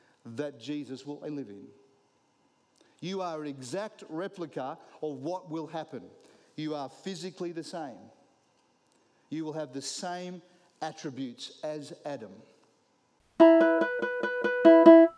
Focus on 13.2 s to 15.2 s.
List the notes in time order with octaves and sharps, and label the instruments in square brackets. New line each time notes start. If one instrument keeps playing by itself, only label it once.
[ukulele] E4 A#5
B4
B4
B4
B4
B4
E4
E4